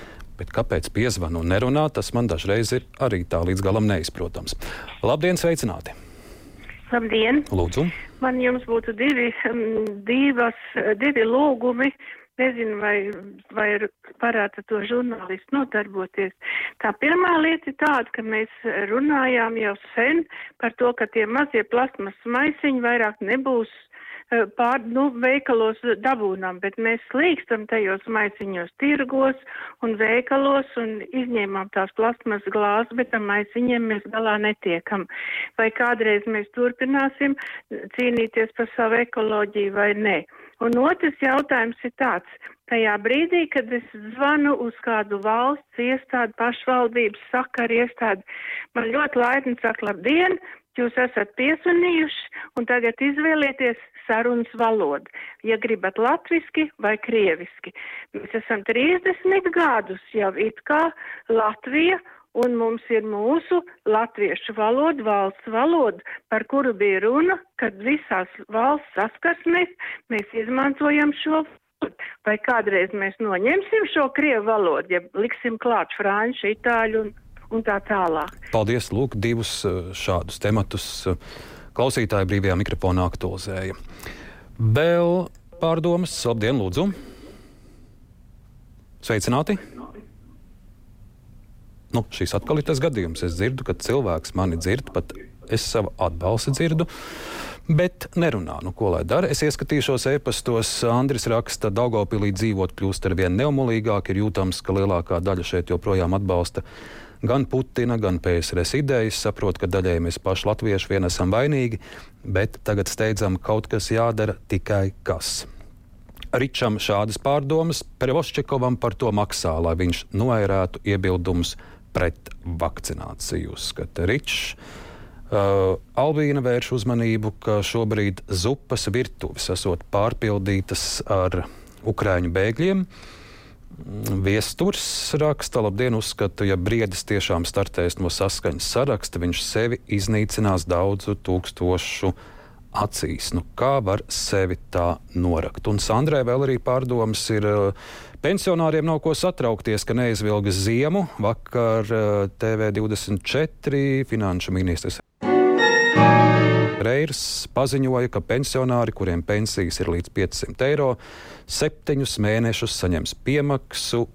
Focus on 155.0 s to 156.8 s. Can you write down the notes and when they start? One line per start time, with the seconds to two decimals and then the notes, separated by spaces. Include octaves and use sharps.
155.23 B3 D4 F#4
155.59 A#4 A5 A#6
155.95 A#2 E3 F#3 A3 D#4 G#5
156.33 A4